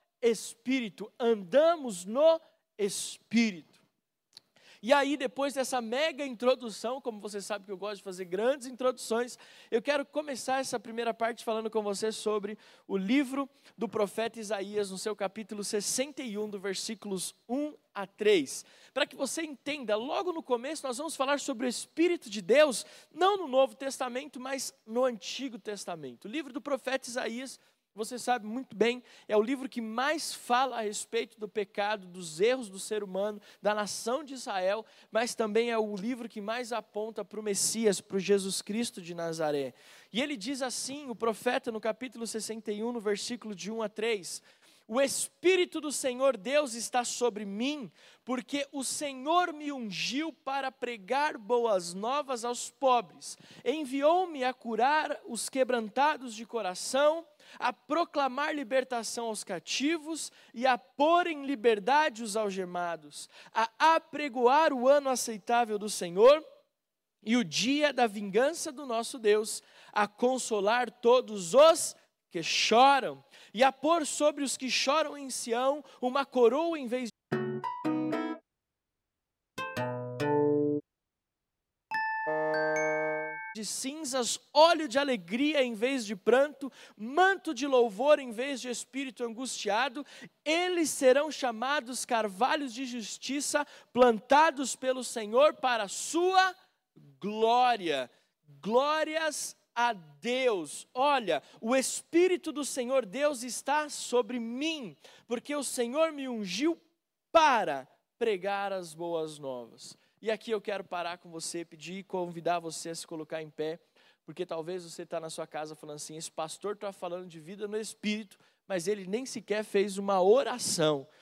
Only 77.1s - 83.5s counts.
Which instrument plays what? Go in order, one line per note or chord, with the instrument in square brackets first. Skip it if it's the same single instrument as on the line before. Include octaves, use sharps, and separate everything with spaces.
[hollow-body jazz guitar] A#2 C#3 A3 F#4
A#5 B5
C#2 B3 D#4
B3 D#4 E4 A4 D#5 E5
[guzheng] C5
B2
D3
[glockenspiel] A5 A6
[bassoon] D#3
[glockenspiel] G6
C#7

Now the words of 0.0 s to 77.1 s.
Espírito, andamos no Espírito Espírito. E aí, depois dessa mega introdução, como você sabe que eu gosto de fazer grandes introduções, eu quero começar essa primeira parte falando com você sobre o livro do profeta Isaías, no seu capítulo 61, do versículos 1 a 3. Para que você entenda, logo no começo nós vamos falar sobre o Espírito de Deus, não no Novo Testamento, mas no Antigo Testamento. O livro do profeta Isaías você sabe muito bem, é o livro que mais fala a respeito do pecado, dos erros do ser humano, da nação de Israel, mas também é o livro que mais aponta para o Messias, para o Jesus Cristo de Nazaré. E ele diz assim, o profeta, no capítulo 61, no versículo de 1 a 3: O Espírito do Senhor Deus está sobre mim, porque o Senhor me ungiu para pregar boas novas aos pobres, enviou-me a curar os quebrantados de coração a proclamar libertação aos cativos e a pôr em liberdade os algemados, a apregoar o ano aceitável do Senhor e o dia da vingança do nosso Deus, a consolar todos os que choram, e a pôr sobre os que choram em Sião uma coroa em vez